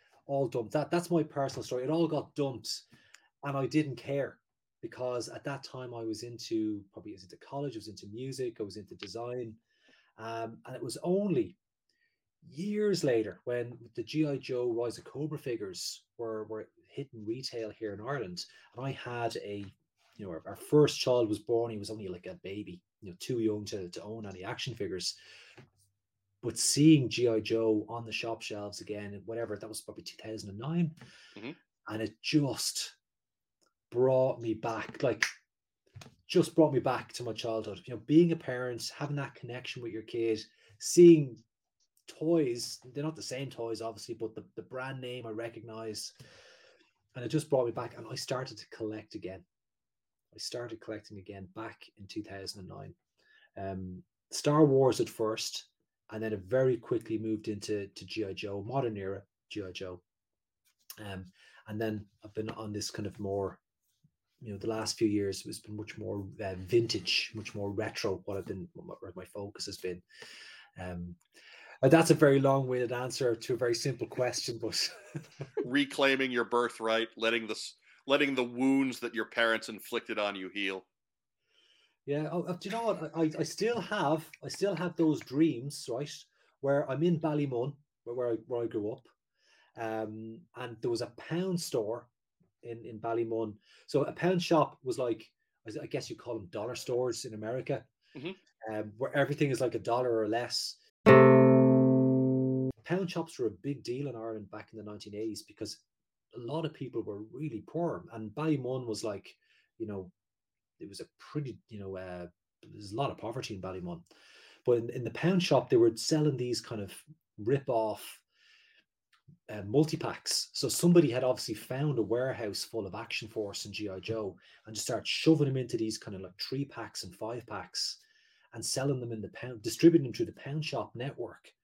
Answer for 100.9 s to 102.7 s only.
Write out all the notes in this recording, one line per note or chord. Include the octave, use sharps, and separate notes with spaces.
C3 A3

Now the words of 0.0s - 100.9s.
all dumped. That that's my personal story. It all got dumped, and I didn't care because at that time I was into probably I was into college, I was into music, I was into design, um, and it was only years later when the GI Joe Rise of Cobra figures were were hitting retail here in Ireland, and I had a you know our, our first child was born. He was only like a baby, you know, too young to, to own any action figures but seeing GI Joe on the shop shelves again, whatever that was probably 2009, Mhm. and it just brought me back, like just brought me back to my childhood. You know, being a parent, having that connection with your kid, seeing toys, they're not the same toys, obviously, but the, the brand name I recognize. And it just brought me back, and I started to collect again. I started collecting again back in 2009. Um, Star Wars at first, and then it very quickly moved into to GI Joe, modern era GI Joe. Um, and then I've been on this kind of more, you know, the last few years it's been much more uh, vintage, much more retro. What I've been, where my focus has been. Um, uh, that's a very long-winded answer to a very simple question, but Reclaiming your birthright, letting the letting the wounds that your parents inflicted on you heal. Yeah, oh, uh, do you know what? I, I still have I still have those dreams, right? Where I'm in Ballymun, where, where I where I grew up, um, and there was a pound store in in Ballymun. So a pound shop was like I guess you call them dollar stores in America, Mhm. um, where everything is like a dollar or less.